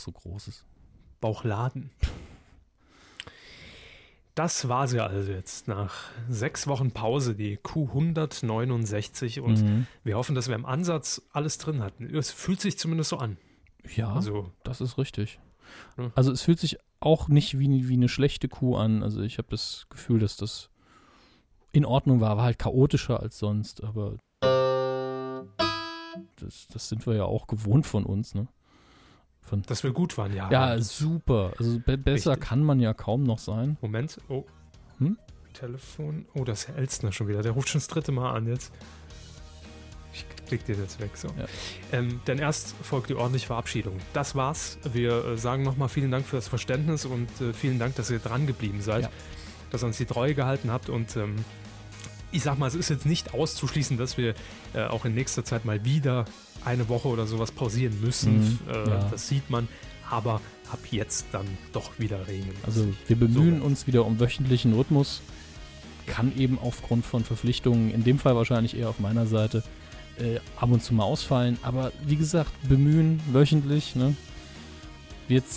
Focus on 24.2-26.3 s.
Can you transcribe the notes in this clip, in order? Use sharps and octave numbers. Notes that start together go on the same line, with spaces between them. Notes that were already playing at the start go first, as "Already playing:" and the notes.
C3
E4 D#6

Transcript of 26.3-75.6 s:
das, das sind wir ja auch gewohnt von uns, ne? Von, dass wir gut waren, ja. ja, super. Also be besser Richtig. kann man ja kaum noch sein. Moment. Oh. Hm? Telefon. Oh, das ist Herr Elstner schon wieder. Der ruft schon das dritte Mal an jetzt. Ich klick den jetzt weg. So. Ja. Ähm, denn erst folgt die ordentliche Verabschiedung. Das war's. Wir äh, sagen nochmal vielen Dank für das Verständnis und äh, vielen Dank, dass ihr dran geblieben seid, Ja. dass ihr uns die Treue gehalten habt und ähm, ich sag mal, es ist jetzt nicht auszuschließen, dass wir äh, auch in nächster Zeit mal wieder eine Woche oder sowas pausieren müssen. Mhm, äh, ja. Das sieht man. Aber ab jetzt dann doch wieder regelmäßig. Also wir bemühen So. uns wieder um wöchentlichen Rhythmus. Kann eben aufgrund von Verpflichtungen, in dem Fall wahrscheinlich eher auf meiner Seite, äh, ab und zu mal ausfallen. Aber wie gesagt, bemühen wöchentlich. Ne? Wir,